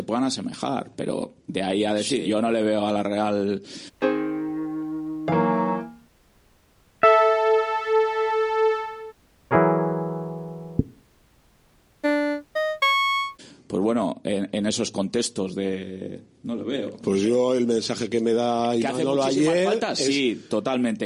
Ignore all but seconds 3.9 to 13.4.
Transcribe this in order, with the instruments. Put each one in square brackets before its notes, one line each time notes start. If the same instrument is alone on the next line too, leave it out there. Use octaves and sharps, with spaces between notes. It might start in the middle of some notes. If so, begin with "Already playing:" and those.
[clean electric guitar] D#3 [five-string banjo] C4 G#4 C5
[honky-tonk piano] E3 A#3 [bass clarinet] F#3 [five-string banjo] F5
[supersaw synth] A4 [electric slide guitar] E5
[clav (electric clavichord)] E3 F#3 E4 G#4 A#4 C#5
[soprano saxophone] D4
D#5
C#6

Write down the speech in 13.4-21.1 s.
pues bueno, en, en esos contextos de, no lo veo. Pues yo el mensaje que me da ¿Que hace Imanol muchísimas ayer faltas? es- Sí, totalmente.